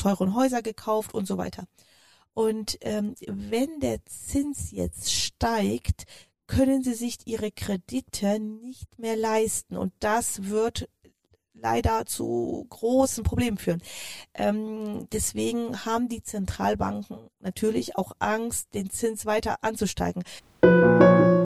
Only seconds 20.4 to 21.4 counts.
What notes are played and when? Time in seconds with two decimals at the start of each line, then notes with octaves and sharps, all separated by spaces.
20.63 F3 B4
20.82 A#2
21.00 F3 C#5
21.19 F3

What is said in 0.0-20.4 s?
teuren Häuser gekauft und so weiter. Und ähm, wenn der Zins jetzt steigt, können sie sich ihre Kredite nicht mehr leisten. Und das wird leider zu großen Problemen führen. Ähm, deswegen haben die Zentralbanken natürlich auch Angst, den Zins weiter anzusteigen.